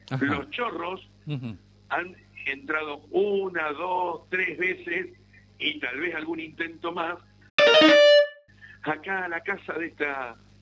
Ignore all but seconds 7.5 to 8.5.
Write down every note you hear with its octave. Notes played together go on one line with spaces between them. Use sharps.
D5
A#4
D#5
D#4
D5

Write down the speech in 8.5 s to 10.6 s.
acá a la casa de esta